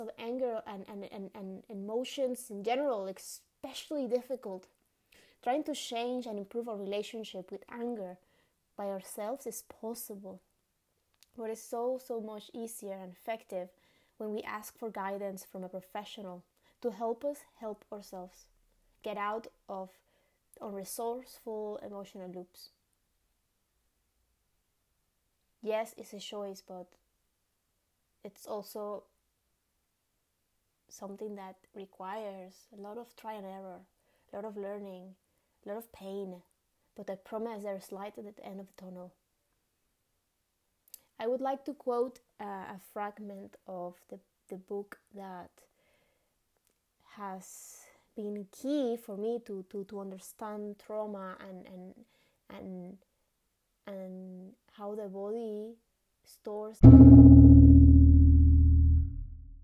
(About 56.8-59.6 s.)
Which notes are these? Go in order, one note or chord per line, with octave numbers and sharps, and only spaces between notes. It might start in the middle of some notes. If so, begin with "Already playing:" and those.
D#1 A#2 C4 C#4